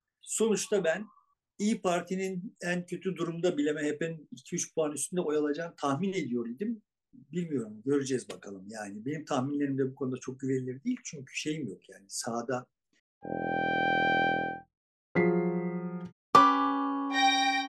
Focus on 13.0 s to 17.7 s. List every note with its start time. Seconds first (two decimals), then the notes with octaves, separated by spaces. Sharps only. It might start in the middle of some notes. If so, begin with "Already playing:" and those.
13.24 E1 G5
15.15 F3 F#3 G#4 B6 C7
16.35 C#4 G4 B4 D6
17.14 G5 A#6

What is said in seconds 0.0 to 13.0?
sonuçta ben İyi Parti'nin en kötü durumda bile MHP'nin 2-3 puan üstünde oy alacağını tahmin ediyor idim. Bilmiyorum, göreceğiz bakalım. Yani benim tahminlerim de bu konuda çok güvenilir değil çünkü şeyim yok yani sahada